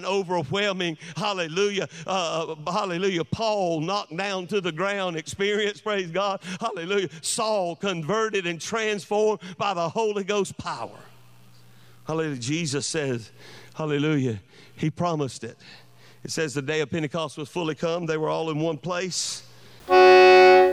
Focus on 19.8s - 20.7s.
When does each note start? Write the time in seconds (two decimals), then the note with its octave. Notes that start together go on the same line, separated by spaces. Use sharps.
19.90 C#4 F#4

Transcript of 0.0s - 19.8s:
an overwhelming, hallelujah, uh, hallelujah, Paul knocked down to the ground experience. Praise God. Hallelujah. Saul converted and transformed by the Holy Ghost power. Hallelujah. Jesus says, Hallelujah. He promised it. It says the day of Pentecost was fully come. They were all in one place